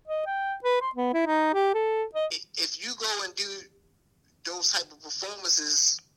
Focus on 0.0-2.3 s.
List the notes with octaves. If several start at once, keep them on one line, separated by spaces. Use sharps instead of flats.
D#5
G5
B4
C6
B3
E4
D#4
G4
A4
D#5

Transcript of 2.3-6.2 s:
if you go and do those type of performances,